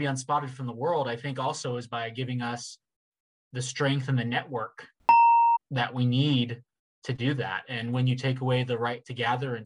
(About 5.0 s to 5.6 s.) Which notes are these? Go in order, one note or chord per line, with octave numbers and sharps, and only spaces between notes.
A#5